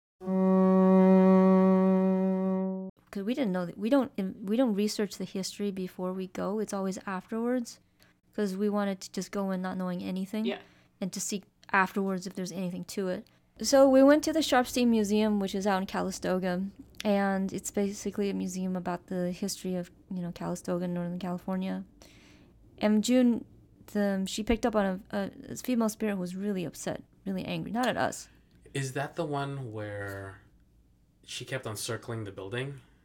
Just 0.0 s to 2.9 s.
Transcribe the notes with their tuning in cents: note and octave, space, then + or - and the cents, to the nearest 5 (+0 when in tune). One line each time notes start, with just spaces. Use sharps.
F#3 +30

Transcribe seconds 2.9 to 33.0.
because we didn't know that we don't we don't research the history before we go. It's always afterwards, because we wanted to just go in not knowing anything, Yeah. and to see afterwards if there's anything to it. So we went to the Sharpsteen Museum, which is out in Calistoga, and it's basically a museum about the history of you know Calistoga, Northern California. And June, the she picked up on a, a, a female spirit who was really upset, really angry, not at us. Is that the one where she kept on circling the building?